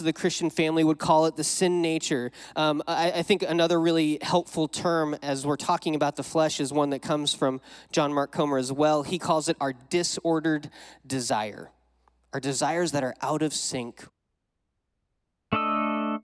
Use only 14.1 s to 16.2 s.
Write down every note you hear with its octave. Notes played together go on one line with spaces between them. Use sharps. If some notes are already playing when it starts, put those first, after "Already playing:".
A3 D4 A4 D#5 E6